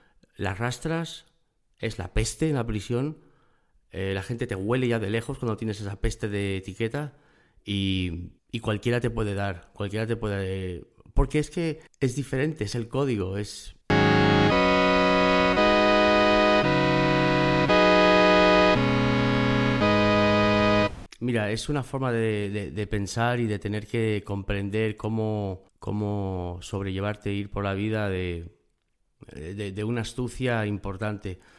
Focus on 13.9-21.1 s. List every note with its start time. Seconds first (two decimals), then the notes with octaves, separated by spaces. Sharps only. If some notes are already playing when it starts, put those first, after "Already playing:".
Already playing: G#2 D#3 F#3 C#4 G#4
14.50 F#3 C#4 B4 D#5
15.56 G#3 D#4 F#4 B4 D#5
16.63 C#3 F#3 D#4 B4
17.68 F#3 D#4 G#4 B4 D#5
18.75 B2 G#3 C#4
19.80 G#2 G#3 D#4 B4 D#5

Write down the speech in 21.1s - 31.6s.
mira, es una forma de, pensar y de tener que comprender cómo, cómo sobrellevarte ir por la vida de, de, de una astucia importante.